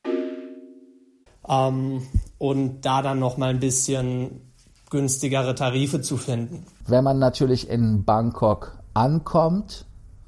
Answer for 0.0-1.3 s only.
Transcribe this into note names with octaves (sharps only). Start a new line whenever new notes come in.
C4 C#4 F4 F#4 A#4 D#5